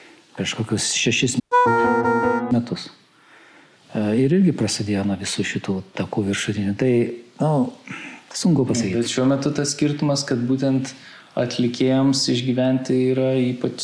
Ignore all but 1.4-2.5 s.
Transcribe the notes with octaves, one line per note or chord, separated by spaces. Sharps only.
B4
A#2 A#4
B3
B3 A#4
B3